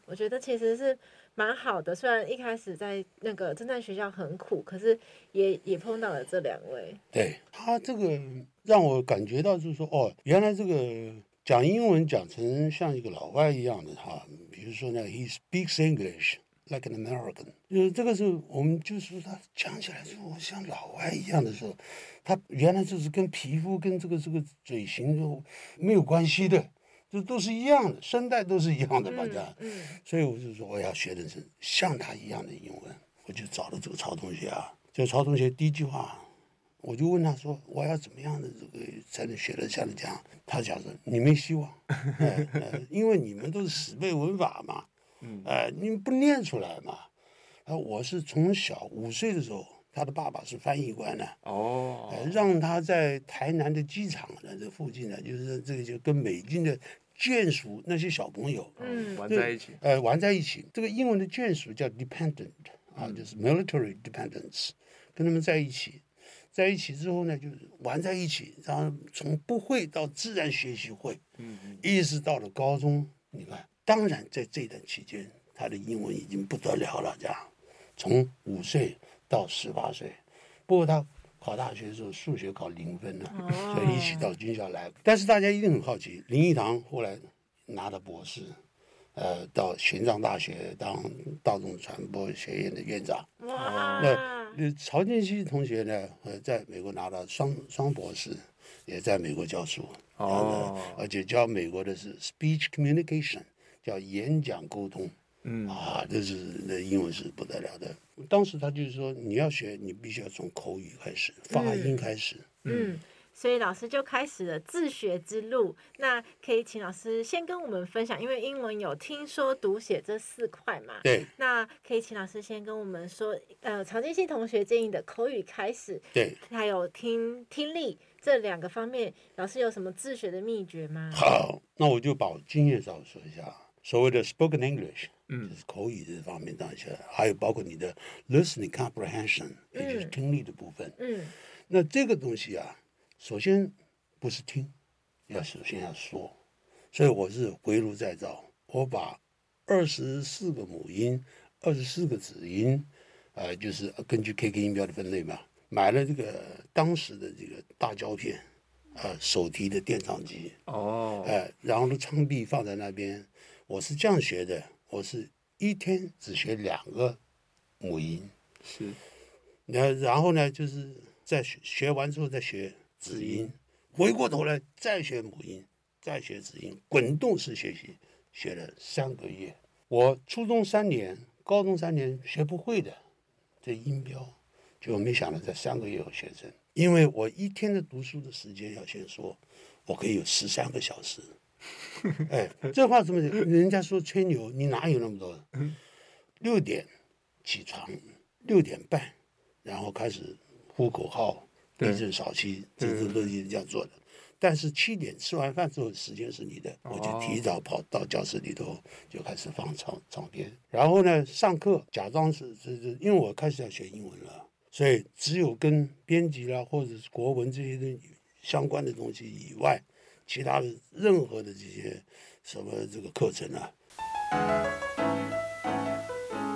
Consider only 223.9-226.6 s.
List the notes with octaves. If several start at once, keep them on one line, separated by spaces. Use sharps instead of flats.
A5
G#5
E2 D3 G#3 F#5
E5
C#5
C#5
G#2 E3 A3 C#4 E5
E5
G#2 E3 A3 C#4 F#5
E5
B4
A2 G#3 C#4 A4